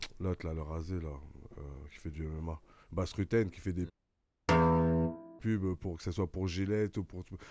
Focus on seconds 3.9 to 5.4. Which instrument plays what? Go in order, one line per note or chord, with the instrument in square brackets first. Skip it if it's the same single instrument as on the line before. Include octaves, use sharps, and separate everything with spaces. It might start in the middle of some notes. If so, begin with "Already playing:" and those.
[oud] E2